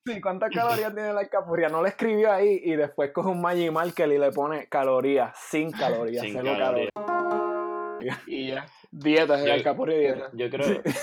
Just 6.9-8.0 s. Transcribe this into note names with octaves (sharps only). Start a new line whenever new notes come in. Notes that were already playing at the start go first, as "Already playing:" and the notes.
G#3
F4
F4
G#3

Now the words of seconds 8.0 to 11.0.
calorías. Y ya. Dieta, Yo- el capurria dieta. Yo creo,